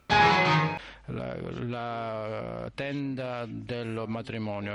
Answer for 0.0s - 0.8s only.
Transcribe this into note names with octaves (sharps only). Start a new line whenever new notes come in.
G#3 G#5
E3
F#3
D#3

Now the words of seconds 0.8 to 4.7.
la, la, tenda del matrimonio.